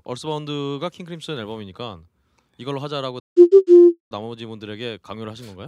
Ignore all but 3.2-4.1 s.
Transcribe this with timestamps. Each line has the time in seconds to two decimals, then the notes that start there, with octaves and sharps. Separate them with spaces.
3.37 F4
3.52 G4
3.68 F4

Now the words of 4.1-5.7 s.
나머지 분들에게 강요를 하신 건가요?